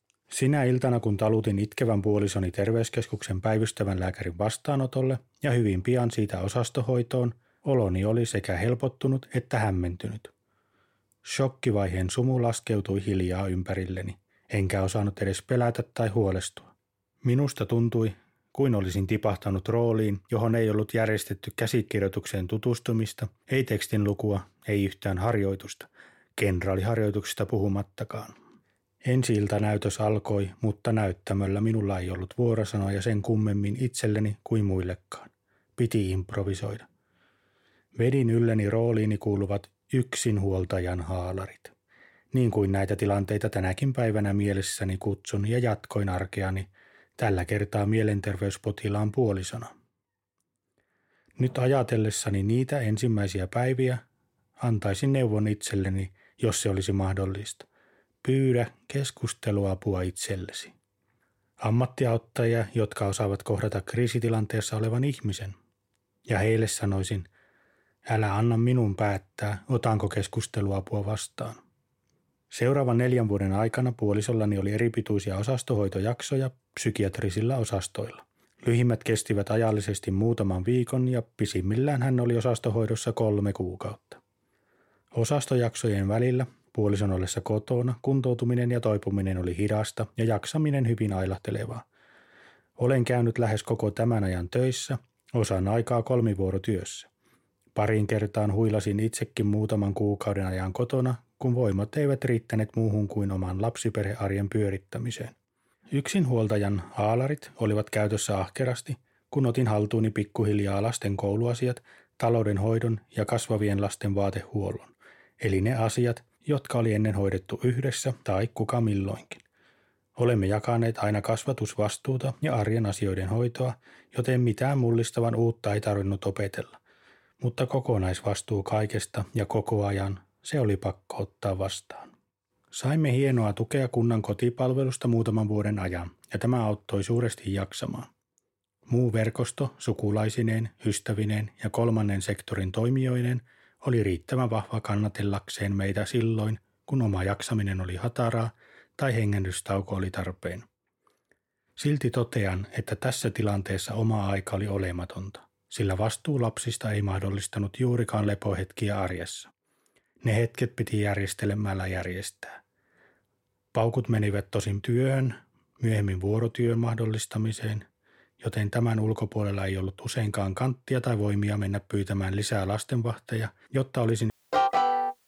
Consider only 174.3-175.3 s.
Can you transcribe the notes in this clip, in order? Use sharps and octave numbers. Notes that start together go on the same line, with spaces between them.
F4 G4 A#4 C5
B3 G4 A4 B4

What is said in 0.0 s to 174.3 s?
Sinä iltana, kun talutin itkevän puolisoni terveyskeskuksen päivystävän lääkärin vastaanotolle ja hyvin pian siitä osastohoitoon, Oloni oli sekä helpottunut että hämmentynyt. Shokkivaiheen sumu laskeutui hiljaa ympärilleni, enkä osannut edes pelätä tai huolestua. Minusta tuntui, kuin olisin tipahtanut rooliin, johon ei ollut järjestetty käsikirjoitukseen tutustumista, ei tekstin lukua, ei yhtään harjoitusta, kenraaliharjoituksista puhumattakaan. Ensi näytös alkoi, mutta näyttämöllä minulla ei ollut vuorosanoja sen kummemmin itselleni kuin muillekaan. Piti improvisoida. Vedin ylleni rooliini kuuluvat yksinhuoltajan haalarit. Niin kuin näitä tilanteita tänäkin päivänä mielessäni kutsun ja jatkoin arkeani, tällä kertaa mielenterveyspotilaan puolisona. Nyt ajatellessani niitä ensimmäisiä päiviä, antaisin neuvon itselleni, jos se olisi mahdollista. Pyydä keskusteluapua itsellesi. Ammattiauttajia, jotka osaavat kohdata kriisitilanteessa olevan ihmisen. Ja heille sanoisin, Älä anna minun päättää, otanko keskusteluapua vastaan. Seuraavan neljän vuoden aikana puolisollani oli eripituisia osastohoitojaksoja psykiatrisilla osastoilla. Lyhimmät kestivät ajallisesti muutaman viikon ja pisimmillään hän oli osastohoidossa kolme kuukautta. Osastojaksojen välillä puolison ollessa kotona kuntoutuminen ja toipuminen oli hidasta ja jaksaminen hyvin ailahtelevaa. Olen käynyt lähes koko tämän ajan töissä, osan aikaa kolmivuorotyössä. Parin kertaan huilasin itsekin muutaman kuukauden ajan kotona, kun voimat eivät riittäneet muuhun kuin oman lapsiperhearjen pyörittämiseen. Yksinhuoltajan haalarit olivat käytössä ahkerasti, kun otin haltuuni pikkuhiljaa lasten kouluasiat, taloudenhoidon ja kasvavien lasten vaatehuollon, eli ne asiat, jotka oli ennen hoidettu yhdessä tai kuka milloinkin. Olemme jakaneet aina kasvatusvastuuta ja arjen asioiden hoitoa, joten mitään mullistavan uutta ei tarvinnut opetella mutta kokonaisvastuu kaikesta ja koko ajan se oli pakko ottaa vastaan. Saimme hienoa tukea kunnan kotipalvelusta muutaman vuoden ajan, ja tämä auttoi suuresti jaksamaan. Muu verkosto sukulaisineen, ystävineen ja kolmannen sektorin toimijoinen oli riittävän vahva kannatellakseen meitä silloin, kun oma jaksaminen oli hataraa tai hengennystauko oli tarpeen. Silti totean, että tässä tilanteessa oma aika oli olematonta sillä vastuu lapsista ei mahdollistanut juurikaan lepohetkiä arjessa. Ne hetket piti järjestelemällä järjestää. Paukut menivät tosin työhön, myöhemmin vuorotyön mahdollistamiseen, joten tämän ulkopuolella ei ollut useinkaan kanttia tai voimia mennä pyytämään lisää lastenvahteja, jotta olisin